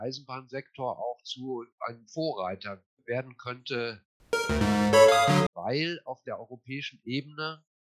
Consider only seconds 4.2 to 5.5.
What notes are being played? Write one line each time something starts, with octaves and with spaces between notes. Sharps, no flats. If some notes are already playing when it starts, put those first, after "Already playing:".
A#4
D2
G#2
A4 C#5 B5
F5 D#6
D3 F#3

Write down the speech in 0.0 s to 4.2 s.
Eisenbahnsektor auch zu einem Vorreiter werden könnte